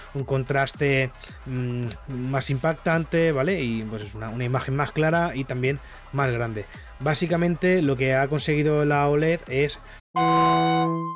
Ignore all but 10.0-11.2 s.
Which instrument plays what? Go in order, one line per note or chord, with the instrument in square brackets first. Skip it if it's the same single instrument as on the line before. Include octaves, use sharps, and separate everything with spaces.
[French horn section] E3 [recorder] F#5 [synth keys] C6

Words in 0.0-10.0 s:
un contraste mm, más impactante, ¿vale? Y pues una, una imagen más clara y también más grande. Básicamente lo que ha conseguido la OLED es